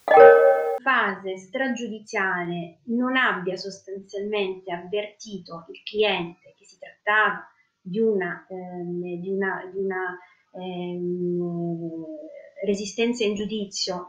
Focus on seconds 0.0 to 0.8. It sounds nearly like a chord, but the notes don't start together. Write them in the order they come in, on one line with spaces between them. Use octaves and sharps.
F5 D#5 G5 A#4 C#5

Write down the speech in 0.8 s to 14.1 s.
fase stragiudiziale non abbia sostanzialmente avvertito il cliente che si trattava di una, ehm, di una, di una ehm, resistenza in giudizio,